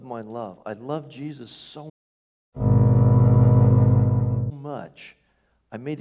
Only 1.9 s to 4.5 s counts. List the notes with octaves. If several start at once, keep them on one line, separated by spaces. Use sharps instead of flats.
G#1 B2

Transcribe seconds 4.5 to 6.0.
much. I made